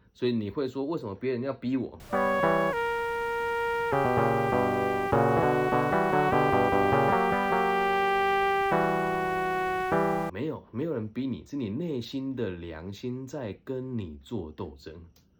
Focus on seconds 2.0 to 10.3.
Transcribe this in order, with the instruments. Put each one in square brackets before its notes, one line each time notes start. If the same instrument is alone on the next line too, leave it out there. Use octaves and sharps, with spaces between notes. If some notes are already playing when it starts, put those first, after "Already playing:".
[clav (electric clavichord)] G3 B3 [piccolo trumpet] C#5
[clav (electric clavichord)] E3 G3
[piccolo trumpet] A#4
[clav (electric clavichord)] C#3 [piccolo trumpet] G4
[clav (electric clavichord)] B2
A#2 C#3
G2 B2
[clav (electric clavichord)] A#2 C#3 [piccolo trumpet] F#4
[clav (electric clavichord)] E3
B2 D3
B2 D3
E3 G3
D3 F#3
[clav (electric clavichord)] B2 D3 [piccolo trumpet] G4
[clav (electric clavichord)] G2 B2
G2 B2
A#2 C#3
G3
F#3 A#3
G3 B3
F#3 A#3
[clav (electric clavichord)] E3 G3 [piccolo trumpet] F#4
[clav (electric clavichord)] E3 G3 [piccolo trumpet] G4